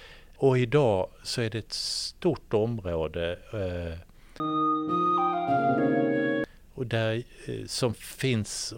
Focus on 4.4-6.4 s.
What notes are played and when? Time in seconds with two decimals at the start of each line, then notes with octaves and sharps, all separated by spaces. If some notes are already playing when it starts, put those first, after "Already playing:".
Already playing: D#3 D#4 D#6
4.87 F3 F4 D#6
5.17 G5
5.32 F5
5.47 C#3 C#4 F5
5.58 A#3
5.67 C3 C4
5.77 D#3 D#4 C#5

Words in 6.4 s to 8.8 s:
och där, eh, som finns